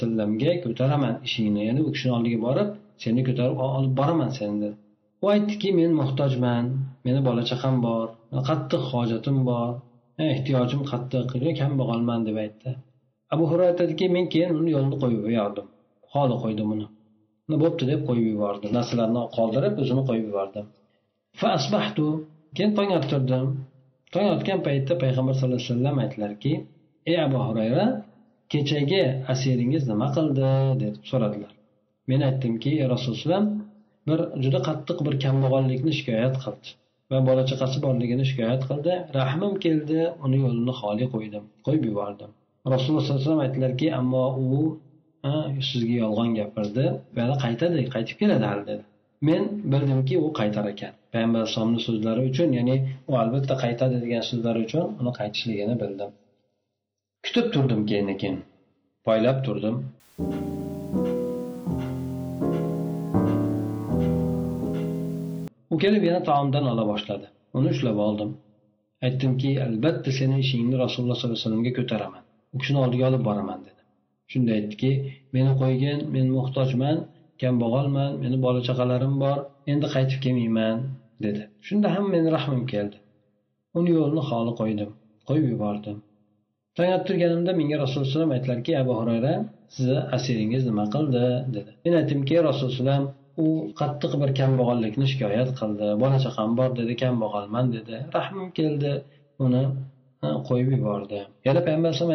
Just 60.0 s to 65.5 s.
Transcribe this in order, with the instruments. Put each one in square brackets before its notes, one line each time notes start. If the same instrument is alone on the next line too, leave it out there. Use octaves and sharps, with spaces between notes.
[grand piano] F2 D3 G3 A#3 C#4
F#3 B3 E4
F2 C3 F3
E3 G#3 C#4 F4 A#4
A2 F#3 A#3 D4
E2 B2 G3 B3
E3 G#3 C4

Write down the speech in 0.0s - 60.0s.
vasallamga ko'taraman ishingni. Ya'ni u kishini oldiga borib seni ko'tarib olib boraman seni dedi u aytdiki men muhtojman meni bola chaqam bor qattiq hojatim bor e, ehtiyojim qattiq kambag'alman deb aytdi. Abu hurayra aytadiki men keyin uni yo'lini qo'yib yubordim. Holi qo'ydim uni. Bo'pti deb qo'yib yubordi. Narsalarni qoldirib o'zini qo'yib yubordi. Keyin tong ottirdim. Tong otgan paytda payg'ambar sallallohu alayhi vasallam aytdilarki ey abu hurayra kechagi asiringiz nima qildi? deb so'radilar. Men aytdimki rasululloh bir juda qattiq bir kambag'allikni shikoyat qildi va bola chaqasi borligini shikoyat qildi. Rahmim keldi uni yo'lini xoli qo'ydim qo'yib yubordim. Rasululloh sollallohu alayhi vasallam aytdilarki ammo u sizga yolg'on gapirdi yana qaytadi qaytib keladi hali dedi. Men bildimki u qaytar ekan. Payg'ambar alayhisalomni so'zlari uchun ya'ni u albatta qaytadi degan so'zlari uchun uni qaytishligini bildim. Kutib turdim keyin keyin poylab turdim.